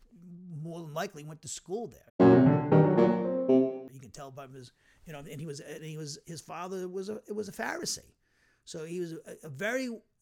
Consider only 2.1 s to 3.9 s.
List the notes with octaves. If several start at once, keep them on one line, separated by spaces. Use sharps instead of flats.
F#2 A#2
C3
D3
G2 D#3
F#3
A#2 F#3
C4
C3